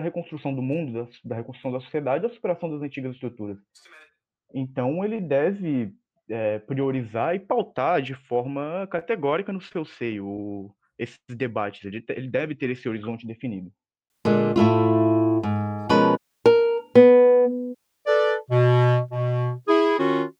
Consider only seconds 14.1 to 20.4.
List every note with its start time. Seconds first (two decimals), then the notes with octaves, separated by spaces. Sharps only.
14.25 A#2 D3 G#3
14.56 A2 A3 E4 F4
15.43 G#2
15.89 B2 F3 G#3 C#4 A#4 B4
16.46 A#4
16.95 B3
18.07 A4 B4 D5
18.51 B2
19.11 B2
19.68 E4 G#4
19.98 D#3 C#4 F4 F#4